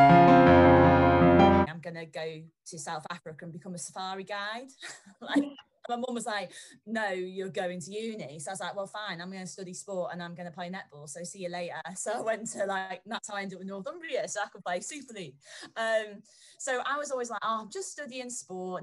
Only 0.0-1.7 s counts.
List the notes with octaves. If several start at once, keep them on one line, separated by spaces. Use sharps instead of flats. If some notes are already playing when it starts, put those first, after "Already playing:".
Already playing: C#3 F5
F3
C4
F2
C#3
F3
C4
F2
G3 G5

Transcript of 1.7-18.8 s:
I'm gonna go to South Africa and become a safari guide." like my mum was like, no, you're going to uni. So I was like, well, fine, I'm going to study sport and I'm going to play netball. So see you later. So I went to like, that's how I ended up with Northumbria. So I could play Super League. Um, so I was always like, oh, I'm just studying sport.